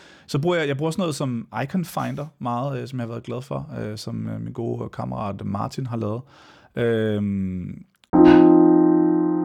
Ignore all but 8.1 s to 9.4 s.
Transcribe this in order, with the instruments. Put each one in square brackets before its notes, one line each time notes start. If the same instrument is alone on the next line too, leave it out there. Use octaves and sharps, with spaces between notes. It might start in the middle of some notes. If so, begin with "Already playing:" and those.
[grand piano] F3 C4 D#4